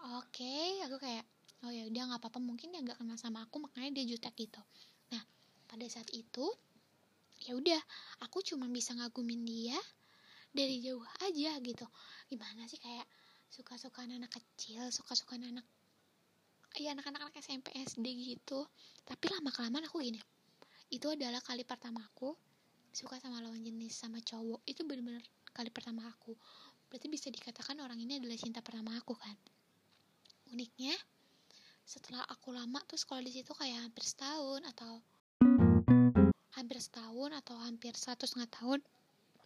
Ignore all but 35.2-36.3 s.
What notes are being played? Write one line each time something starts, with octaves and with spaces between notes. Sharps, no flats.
B3 C#4
F2 G#2 F3 A#3
B2 B3
F2 G3 G#3 C4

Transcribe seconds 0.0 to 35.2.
oke okay, aku kayak oh ya udah nggak apa-apa mungkin dia nggak kenal sama aku makanya dia jutek gitu. Nah pada saat itu ya udah aku cuma bisa ngagumin dia dari jauh aja gitu. Gimana sih kayak suka-suka anak kecil suka-suka anak ya anak-anak SMP SD gitu. Tapi lama kelamaan aku gini itu adalah kali pertama aku suka sama lawan jenis sama cowok itu bener-bener kali pertama aku. Berarti bisa dikatakan orang ini adalah cinta pertama aku kan? Uniknya setelah aku lama tuh sekolah di situ kayak hampir setahun atau